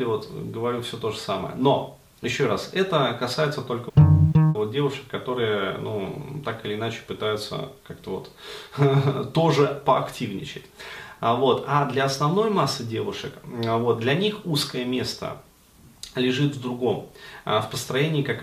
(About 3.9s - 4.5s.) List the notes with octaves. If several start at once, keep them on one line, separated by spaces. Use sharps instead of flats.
F#2 D3 D#3
D#3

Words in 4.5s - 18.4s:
вот девушек, которые, ну, так или иначе пытаются как-то вот тоже поактивничать. А, вот, а для основной массы девушек, а, вот, для них узкое место лежит в другом, а, в построении как